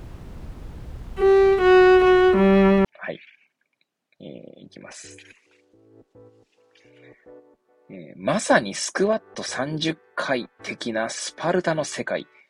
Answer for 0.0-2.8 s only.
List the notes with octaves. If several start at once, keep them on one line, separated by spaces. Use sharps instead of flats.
G4
F#4
F#4
G3